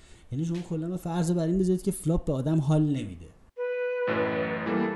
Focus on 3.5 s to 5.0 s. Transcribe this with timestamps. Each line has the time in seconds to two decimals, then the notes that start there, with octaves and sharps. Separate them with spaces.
3.57 B4
4.07 A1 F#2 A2
4.66 E3 G3 A#3 A4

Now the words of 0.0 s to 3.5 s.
یعنی شما کلا فرض بر این بذارید که flop به آدم حال نمیده.